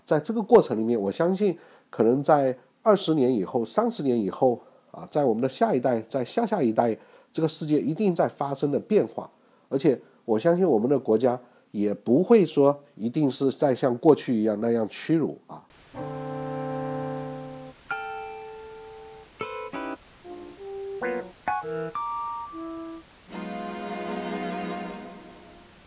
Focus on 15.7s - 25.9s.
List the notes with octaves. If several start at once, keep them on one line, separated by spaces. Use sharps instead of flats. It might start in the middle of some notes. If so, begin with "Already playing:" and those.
D3 C4
A4 G5 F6
A4 B4 C5
C#4 D#4 E4 G4 B4
G#2 D4 F4
G4
F3 F#3 A#3 B3 F4
F#5 G#5 C#6
E3 A#4
A#5 D6
E4
F#3 G#3 B3 D#4 F4